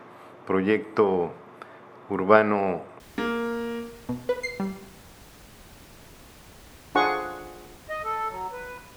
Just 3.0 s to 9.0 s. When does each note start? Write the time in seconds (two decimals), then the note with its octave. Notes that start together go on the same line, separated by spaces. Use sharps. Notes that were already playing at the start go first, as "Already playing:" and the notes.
3.18 A#3
4.09 B2
4.29 B4
4.43 C7
4.60 G3
6.95 D4 F4 G#4 C5 F#5 C#6
7.89 D#5
8.04 A4
8.29 F#3
8.52 B4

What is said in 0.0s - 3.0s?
proyecto urbano